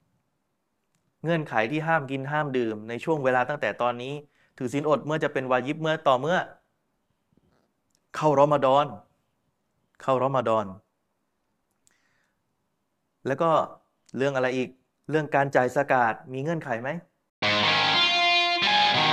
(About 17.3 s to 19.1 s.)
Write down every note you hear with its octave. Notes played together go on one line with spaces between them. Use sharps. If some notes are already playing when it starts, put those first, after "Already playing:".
G#2
D#3 C#4
F4
G3 G#5
B2 D#3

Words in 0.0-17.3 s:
เงื่อนไขที่ห้ามกินห้ามดื่ม ในช่วงเวลาตั้งแต่ตอนนี้ถือศีลอดเมื่อจะเป็นวายิบเมื่อต่อเมื่อเข้ารอมฎอนเข้ารอมฎอนแล้วก็เรื่องอะไรอีกเรื่องการจ่ายสกาดมีเงื่อนไขไหม